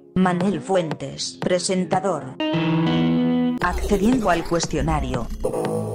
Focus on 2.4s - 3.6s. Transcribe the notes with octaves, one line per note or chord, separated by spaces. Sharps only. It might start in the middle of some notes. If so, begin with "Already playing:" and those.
Already playing: D#4
E3
B3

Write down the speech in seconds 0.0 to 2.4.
Manel Fuentes. Presentador.